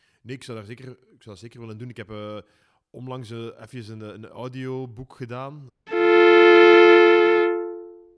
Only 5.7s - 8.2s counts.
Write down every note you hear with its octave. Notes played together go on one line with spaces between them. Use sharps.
F4 A4